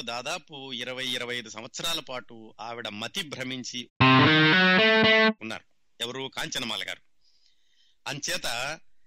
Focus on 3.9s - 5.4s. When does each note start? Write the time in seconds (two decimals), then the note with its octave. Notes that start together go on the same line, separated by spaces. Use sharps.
4.01 C3
4.19 D3
4.27 D#3
4.53 F#3
4.79 A3
5.04 A3